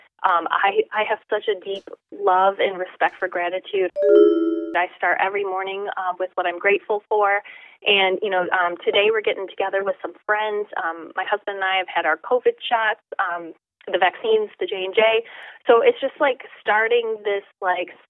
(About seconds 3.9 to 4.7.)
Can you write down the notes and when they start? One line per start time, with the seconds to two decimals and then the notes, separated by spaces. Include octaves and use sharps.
3.96 D5
4.02 G#4
4.09 F4
4.15 E4